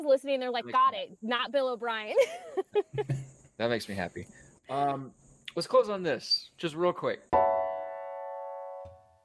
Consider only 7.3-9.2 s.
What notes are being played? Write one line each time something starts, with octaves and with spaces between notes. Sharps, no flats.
C#5 E5 F#5 A5 B5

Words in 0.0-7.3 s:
listening. They're like, "Got it, not Bill O'Brien." That makes me happy. Um, let's close on this, just real quick.